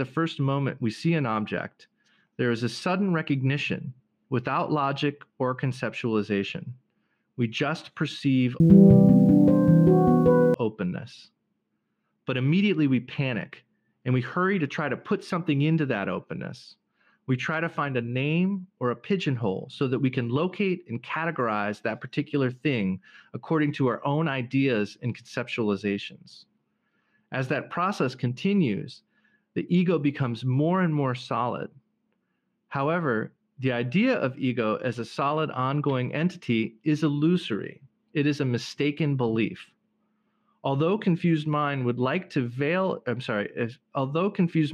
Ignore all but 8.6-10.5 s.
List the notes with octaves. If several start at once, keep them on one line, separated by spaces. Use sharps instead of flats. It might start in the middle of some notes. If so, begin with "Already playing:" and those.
Already playing: E3
G3
C3
B3
D4
C5
E3
F#4
B3
B4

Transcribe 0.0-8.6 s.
the first moment we see an object, there is a sudden recognition without logic or conceptualization. We just perceive